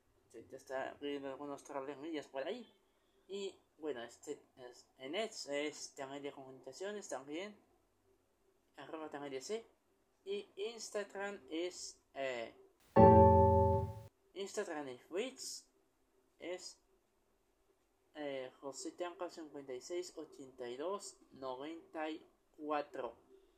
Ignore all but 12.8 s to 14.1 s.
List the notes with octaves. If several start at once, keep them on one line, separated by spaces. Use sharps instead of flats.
F2 A2 G4 C#5 A5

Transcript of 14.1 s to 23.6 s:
Instagram es Tweets, es eh, José Tanca 56 82 94